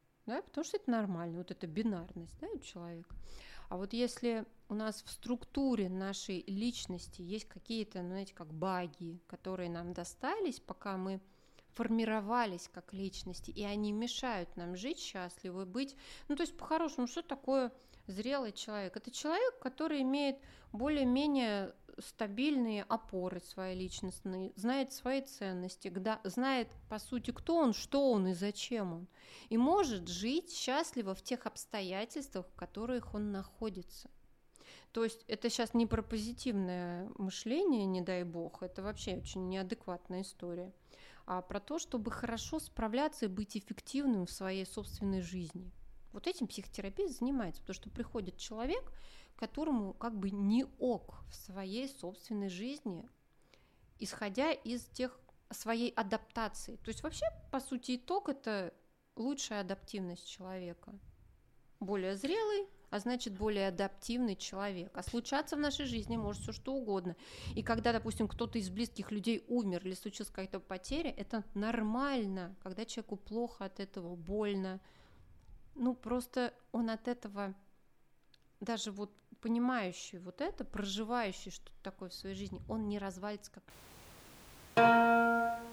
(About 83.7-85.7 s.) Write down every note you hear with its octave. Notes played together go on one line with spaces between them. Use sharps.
A#3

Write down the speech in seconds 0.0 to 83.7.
да, потому что это нормально, вот эта бинарность, да, у человека. А вот если у нас в структуре нашей личности есть какие-то, ну, знаете, как баги, которые нам достались, пока мы формировались как личности, и они мешают нам жить счастливо, быть... Ну, то есть, по-хорошему, что такое зрелый человек? Это человек, который имеет более-менее стабильные опоры своей личностные, знает свои ценности, знает, по сути, кто он, что он и зачем он, и может жить счастливо в тех обстоятельствах, в которых он находится. То есть это сейчас не про позитивное мышление, не дай бог, это вообще очень неадекватная история, а про то, чтобы хорошо справляться и быть эффективным в своей собственной жизни. Вот этим психотерапия занимается, потому что приходит человек, которому как бы не ок в своей собственной жизни, исходя из тех своей адаптации. То есть вообще, по сути, итог это лучшая адаптивность человека. более зрелый, а значит более адаптивный человек. А случаться в нашей жизни может все что угодно. И когда, допустим, кто-то из близких людей умер или случилась какая-то потеря, это нормально, когда человеку плохо от этого, больно. Ну, просто он от этого, даже вот понимающий вот это, проживающий что-то такое в своей жизни, он не развалится как